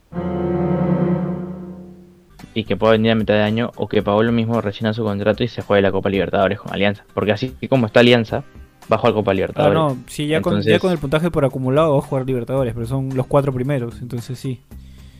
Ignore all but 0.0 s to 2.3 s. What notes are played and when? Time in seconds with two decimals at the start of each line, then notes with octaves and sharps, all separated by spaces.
0.13 E2 D3 D#3 F3 F#3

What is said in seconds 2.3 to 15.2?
y que pueda venir a mitad de año o que Paolo mismo rechina su contrato y se juegue la Copa Libertadores con Alianza. Porque así como está Alianza, va a jugar Copa Ah, Libertadores. no, sí, ya, con, ya con el puntaje por acumulado va a jugar Libertadores, pero son los cuatro primeros, entonces sí.